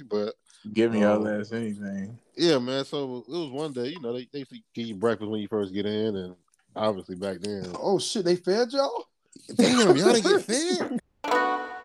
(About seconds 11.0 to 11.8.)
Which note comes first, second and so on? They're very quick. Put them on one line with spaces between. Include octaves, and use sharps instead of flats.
D4 A3 B3 F#4